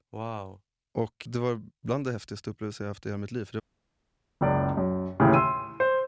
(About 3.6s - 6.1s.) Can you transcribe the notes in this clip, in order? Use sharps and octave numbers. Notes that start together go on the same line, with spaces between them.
F#1 C#2 D5
F#2
D#2 A2 C#3 E3
C6 E6 D#7
C5